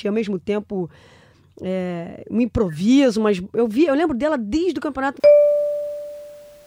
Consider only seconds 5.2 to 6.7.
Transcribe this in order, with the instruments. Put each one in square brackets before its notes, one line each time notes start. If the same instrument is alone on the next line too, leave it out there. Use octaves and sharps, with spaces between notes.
[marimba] D5